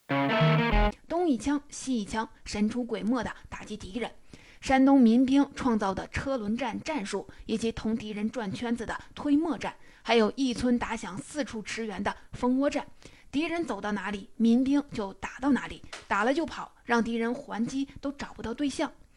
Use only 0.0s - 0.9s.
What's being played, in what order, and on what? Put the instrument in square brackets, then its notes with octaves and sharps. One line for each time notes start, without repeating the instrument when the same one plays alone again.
[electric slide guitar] C#3
A3 A#3 E5
[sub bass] D#3
[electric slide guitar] A#3
[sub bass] E1 [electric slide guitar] G#3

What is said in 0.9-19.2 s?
东一枪西一枪，神出鬼没地打击敌人。山东民兵创造的车轮战战术，以及同敌人转圈子的推磨战，还有一村打响、四处驰援的蜂窝战，敌人走到哪里，民兵就打到哪里，打了就跑，让敌人还击都找不到对象，